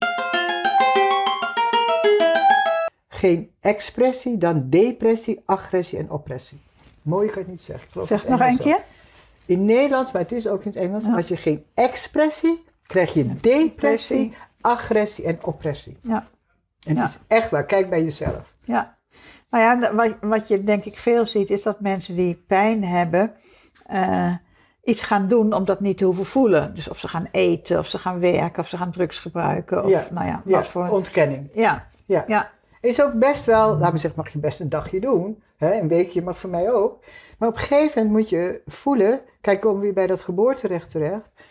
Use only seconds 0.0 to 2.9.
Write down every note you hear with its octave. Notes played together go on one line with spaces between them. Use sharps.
F5
C5
F4
G#5
G5
C5
G4
C#6
C6
F5
A#4
A#4
E5
G#4
E4
G5
G#5
E5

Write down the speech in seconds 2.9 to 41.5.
geen expressie, dan depressie, agressie en oppressie. Mooi kan ik niet zeggen. Zeg het nog een keer. In Nederlands, maar het is ook in het Engels, als je geen expressie, krijg je depressie, agressie en oppressie. Ja. En het is echt waar, kijk bij jezelf. Ja. Nou ja, wat, wat je denk ik veel ziet, is dat mensen die pijn hebben, uh, iets gaan doen om dat niet te hoeven voelen. Dus of ze gaan eten, of ze gaan werken, of ze gaan drugs gebruiken. Of ja. nou ja, ja, wat voor. ontkenning. Ja. Ja. Ja. Is ook best wel, laat me zeggen, mag je best een dagje doen. Hè? Een weekje mag voor mij ook. Maar op een gegeven moment moet je voelen. Kijk, komen we weer bij dat geboorterecht terecht.